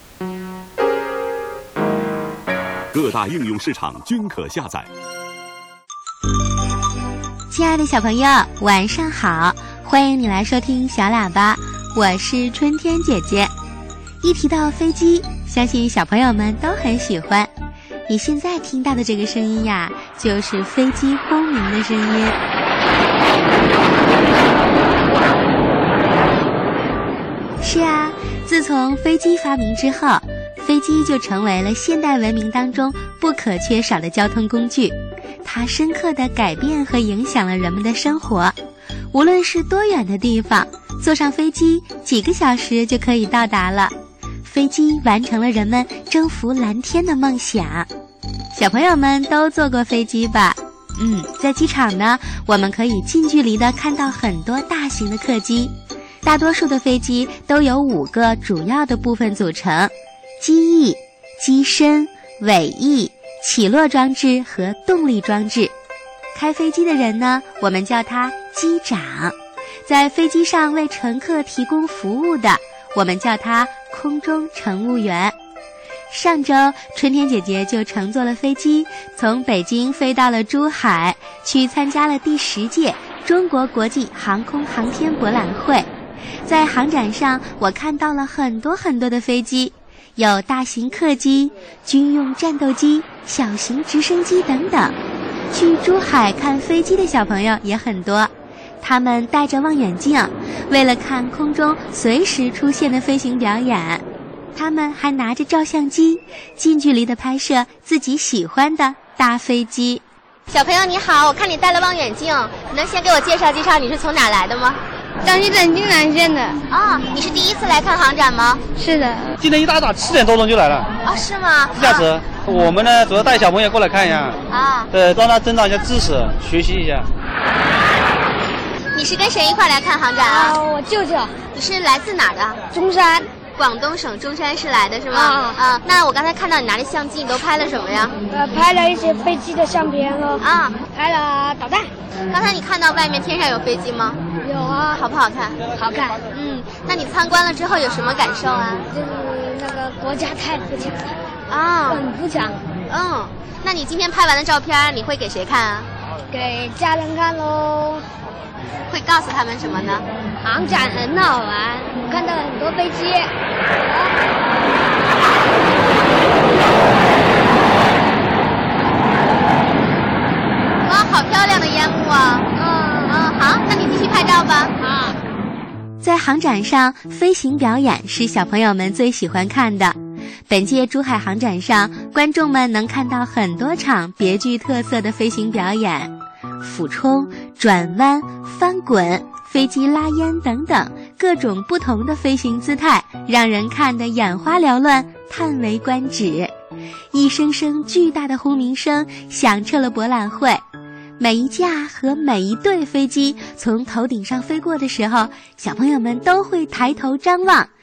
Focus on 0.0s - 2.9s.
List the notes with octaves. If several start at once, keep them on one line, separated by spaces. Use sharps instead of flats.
F#3
C#4 G4 G#4 A#4 C5
G#2 D#3 F#3 G#3 A#3 E4
B1 F#2 C#5 G#6 A#6 D7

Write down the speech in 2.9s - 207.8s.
各大应用市场均可下载。亲爱的小朋友，晚上好！欢迎你来收听小喇叭，我是春天姐姐。一提到飞机，相信小朋友们都很喜欢。你现在听到的这个声音呀，就是飞机轰鸣的声音。是啊，自从飞机发明之后，飞机就成为了现代文明当中不可缺少的交通工具。它深刻地改变和影响了人们的生活。无论是多远的地方，坐上飞机几个小时就可以到达了。飞机完成了人们征服蓝天的梦想。小朋友们都坐过飞机吧？嗯，在机场呢，我们可以近距离地看到很多大型的客机。大多数的飞机都由五个主要的部分组成：机翼、机身、尾翼。起落装置和动力装置，开飞机的人呢，我们叫他机长；在飞机上为乘客提供服务的，我们叫他空中乘务员。上周，春天姐姐就乘坐了飞机，从北京飞到了珠海，去参加了第十届中国国际航空航天博览会。在航展上，我看到了很多很多的飞机。有大型客机、军用战斗机、小型直升机等等。去珠海看飞机的小朋友也很多，他们戴着望远镜，为了看空中随时出现的飞行表演。他们还拿着照相机，近距离的拍摄自己喜欢的大飞机。小朋友你好，我看你戴了望远镜，你能先给我介绍介绍你是从哪来的吗？江西省金南县的啊、哦，你是第一次来看航展吗？是的，今天一大早七点多钟就来了。啊、哦，是吗？自驾车，啊、我们呢主要带小朋友过来看一下。啊。对，让他增长一下知识，学习一下。你是跟谁一块来看航展啊？啊，我舅舅。你是来自哪儿的？中山。广东省中山市来的是吗？啊啊。那我刚才看到你拿着相机，你都拍了什么呀？呃，拍了一些飞机的相片哦。啊，拍了导弹。刚才你看到外面天上有飞机吗？有啊。好不好看？好看。嗯，那你参观了之后有什么感受啊？就是那个国家太富强了。啊。很富强。嗯，那你今天拍完的照片你会给谁看啊？给家人看喽。会告诉他们什么呢？航展很好玩，我看到了很多飞机。哇，好漂亮的烟雾啊！嗯嗯，好，那你继续拍照吧。啊，在航展上，飞行表演是小朋友们最喜欢看的。本届珠海航展上，观众们能看到很多场别具特色的飞行表演。俯冲、转弯、翻滚、飞机拉烟等等各种不同的飞行姿态，让人看得眼花缭乱、叹为观止。一声声巨大的轰鸣声响彻了博览会。每一架和每一对飞机从头顶上飞过的时候，小朋友们都会抬头张望，